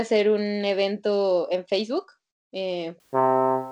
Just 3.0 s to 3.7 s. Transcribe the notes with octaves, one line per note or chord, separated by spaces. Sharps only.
C3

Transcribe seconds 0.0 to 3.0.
hacer un evento en Facebook eh,